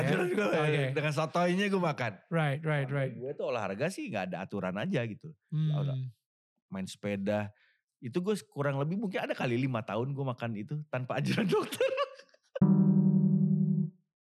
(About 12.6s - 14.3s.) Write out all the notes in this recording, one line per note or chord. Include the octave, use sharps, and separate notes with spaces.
D#3 F#3 G3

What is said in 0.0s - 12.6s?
anjuran gue. Oke. Dengan sotoinya gue makan. Right, right, right. Gue tuh olahraga sih nggak ada aturan aja gitu. Hmm. udah. Main sepeda. Itu gue kurang lebih mungkin ada kali lima tahun gue makan itu tanpa anjuran dokter.